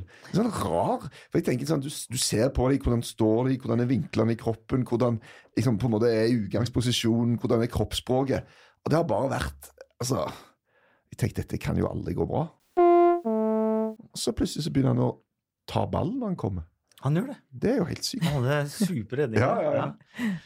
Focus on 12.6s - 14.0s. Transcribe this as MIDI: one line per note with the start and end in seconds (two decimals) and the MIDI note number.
12.78 13.16 65
13.26 13.89 57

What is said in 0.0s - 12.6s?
Det er sånn rar, for jeg tenker sånn, Du, du ser på dem, hvordan står de, hvordan er vinklene i kroppen, hvordan liksom, på en måte er utgangsposisjonen, hvordan er kroppsspråket. Og det har bare vært altså, Jeg tenkte dette kan jo aldri gå bra.